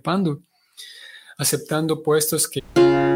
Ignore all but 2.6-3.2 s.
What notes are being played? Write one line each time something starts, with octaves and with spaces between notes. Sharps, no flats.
C#3 F4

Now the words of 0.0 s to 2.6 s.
Pandu aceptando puestos que